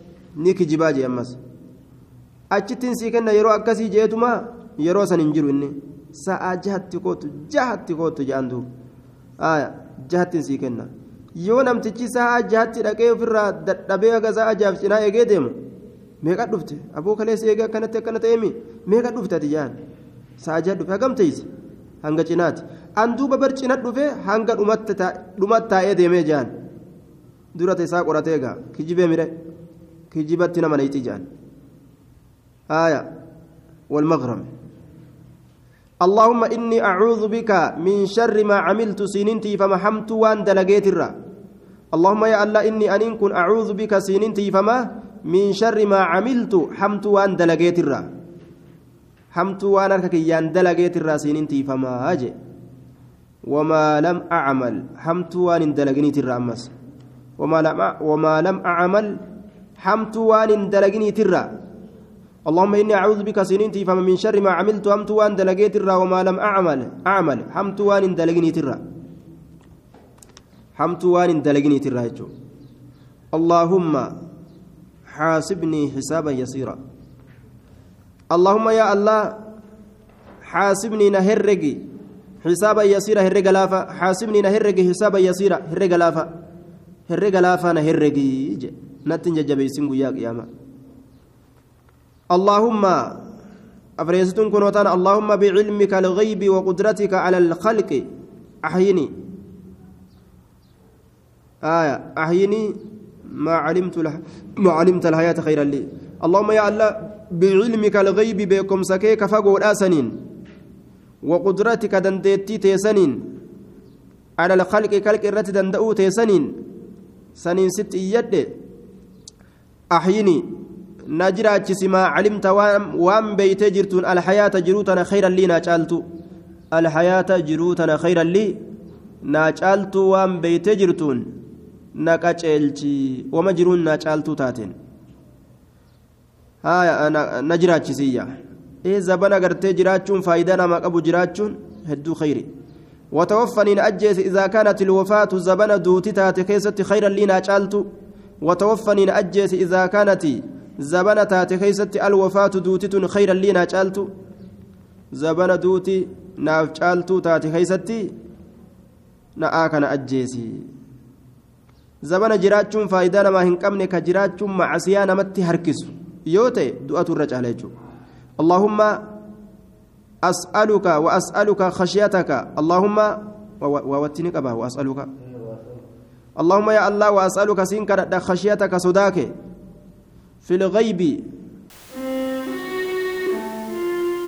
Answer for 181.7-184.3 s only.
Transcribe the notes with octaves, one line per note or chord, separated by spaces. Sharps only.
C4
F#4
A3
F4